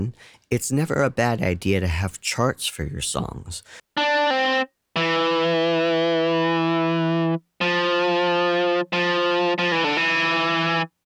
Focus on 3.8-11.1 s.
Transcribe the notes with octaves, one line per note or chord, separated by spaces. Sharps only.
D4
C4
E3
F3
F3
F3
E3
D3
E3